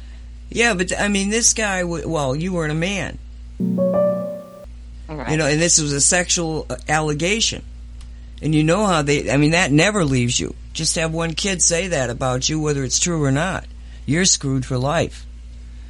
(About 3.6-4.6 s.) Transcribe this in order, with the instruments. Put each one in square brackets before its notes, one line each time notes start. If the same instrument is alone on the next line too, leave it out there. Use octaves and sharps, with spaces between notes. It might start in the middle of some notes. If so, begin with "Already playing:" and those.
Already playing: [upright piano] B2 F#3 A3
C#5
D5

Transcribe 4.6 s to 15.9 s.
Right. You know, and this was a sexual uh, allegation. And you know how they, I mean, that never leaves you. Just have one kid say that about you, whether it's true or not. You're screwed for life.